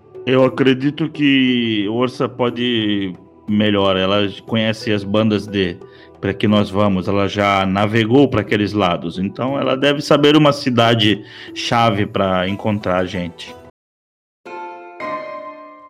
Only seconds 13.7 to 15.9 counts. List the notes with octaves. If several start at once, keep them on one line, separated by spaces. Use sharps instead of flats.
F4 A4 C5
D4 C5 D#5 C6 C7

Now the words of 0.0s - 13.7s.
Eu acredito que Orsa pode melhor. Ela conhece as bandas de para que nós vamos. Ela já navegou para aqueles lados, então ela deve saber uma cidade chave para encontrar a gente.